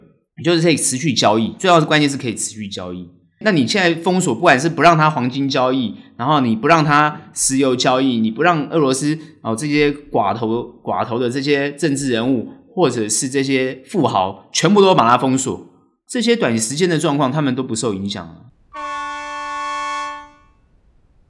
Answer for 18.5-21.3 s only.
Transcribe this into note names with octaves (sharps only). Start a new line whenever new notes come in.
D4 C#6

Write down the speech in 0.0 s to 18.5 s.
就是可以持续交易。最重要的关键是可以持续交易。那你现在封锁，不管是不让他黄金交易，然后你不让他石油交易，你不让俄罗斯哦这些寡头寡头的这些政治人物。或者是这些富豪全部都把它封锁，这些短时间的状况他们都不受影响。